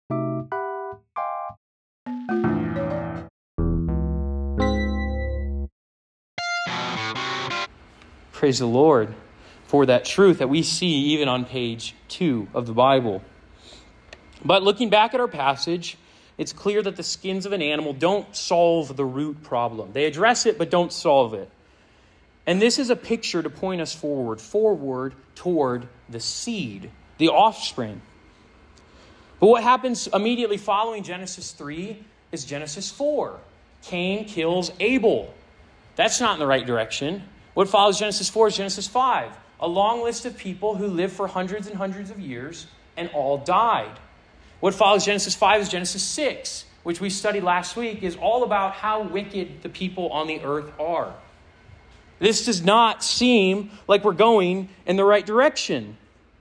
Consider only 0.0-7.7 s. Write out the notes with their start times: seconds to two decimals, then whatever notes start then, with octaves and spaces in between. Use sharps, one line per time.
0.10 C3 A3 D#4 F#4 E5 D6
0.52 G4 E5 F#5 B5 D6 F#6
1.16 D#5 F5 G5 G#5 C6 D6
2.06 B3
2.29 A3 F4
2.44 A#1 E2 G2 A3
2.76 C#5
2.90 D5
3.58 D#1 E2
3.88 C#2
4.58 G#2 C4 B6
6.38 F5
6.67 F2 B2
6.96 A2
7.15 C3 F#3
7.51 G3 F4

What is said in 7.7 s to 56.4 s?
Praise the Lord for that truth that we see even on page two of the Bible. But looking back at our passage, it's clear that the skins of an animal don't solve the root problem. They address it, but don't solve it. And this is a picture to point us forward, forward toward the seed, the offspring. But what happens immediately following Genesis 3 is Genesis 4. Cain kills Abel. That's not in the right direction. What follows Genesis 4 is Genesis 5, a long list of people who lived for hundreds and hundreds of years and all died. What follows Genesis 5 is Genesis 6, which we studied last week, is all about how wicked the people on the earth are. This does not seem like we're going in the right direction.